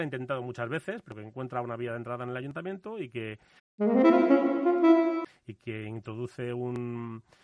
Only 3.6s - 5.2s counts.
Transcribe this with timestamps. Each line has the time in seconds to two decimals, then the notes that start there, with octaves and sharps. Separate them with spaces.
3.80 G#3
3.87 A#3
3.95 C4
4.04 E4
4.12 F4
4.30 C#4
4.66 F4
4.82 E4